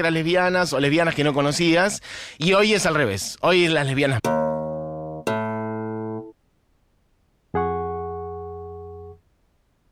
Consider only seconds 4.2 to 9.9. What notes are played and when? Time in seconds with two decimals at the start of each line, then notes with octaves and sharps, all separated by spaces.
4.24 D#2
5.27 A2
7.54 F2 G#4 F#5 C#6